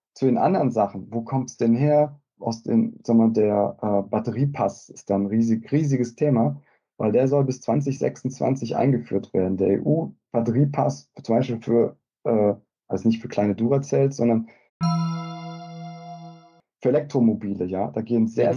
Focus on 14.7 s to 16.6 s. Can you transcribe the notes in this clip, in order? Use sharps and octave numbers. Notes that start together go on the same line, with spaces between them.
E3 F5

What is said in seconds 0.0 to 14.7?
zu den anderen Sachen, wo kommt es denn her? Aus den, sagen wir, der äh, Batteriepass ist dann ein riesig, riesiges Thema, weil der soll bis 2026 eingeführt werden. Der EU-Batteriepass, zum Beispiel für, äh, also nicht für kleine Duracells, sondern